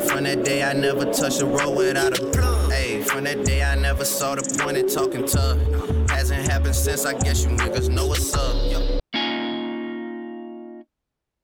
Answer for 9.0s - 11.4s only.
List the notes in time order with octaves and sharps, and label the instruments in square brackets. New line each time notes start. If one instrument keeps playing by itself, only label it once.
[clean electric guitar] A#3 C#4 D#4 F4 G#5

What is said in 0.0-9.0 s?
From that day, I never touched a road without a plug. Hey, from that day, I never saw the point in talking tough. Hasn't since, I guess you niggas know what's up.